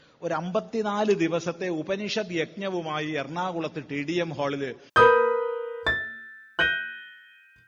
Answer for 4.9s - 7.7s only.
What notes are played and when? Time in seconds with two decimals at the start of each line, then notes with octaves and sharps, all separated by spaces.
4.96 A#4 B4 B5 D#6 G6
5.87 A6
6.59 F#6 G6 A#6 D#7 G7